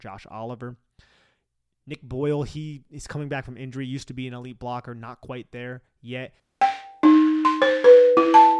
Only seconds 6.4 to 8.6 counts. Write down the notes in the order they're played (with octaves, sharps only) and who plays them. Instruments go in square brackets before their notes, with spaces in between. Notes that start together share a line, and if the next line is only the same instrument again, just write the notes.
[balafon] G5
D#4
C6
C5
B4
E4
A5